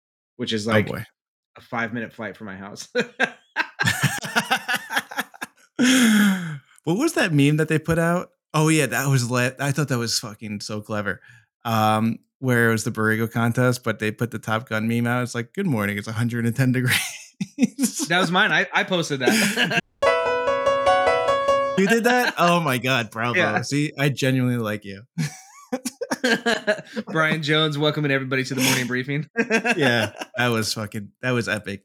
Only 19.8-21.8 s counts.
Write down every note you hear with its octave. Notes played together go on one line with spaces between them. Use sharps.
C#5
B4 E5
B4
C#5
C#5
C#5 F#5
B4 E5
C#5
C#5